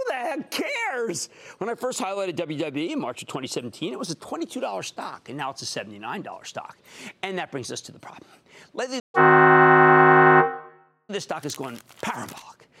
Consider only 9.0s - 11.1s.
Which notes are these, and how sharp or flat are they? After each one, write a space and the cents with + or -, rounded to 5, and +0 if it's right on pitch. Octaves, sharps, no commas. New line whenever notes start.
D#3 -10 C4 +0 F#4 +0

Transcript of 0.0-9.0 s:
the heck cares? When I first highlighted WWE in March of 2017, it was a $22 stock, and now it's a $79 stock. And that brings us to the problem. Lately,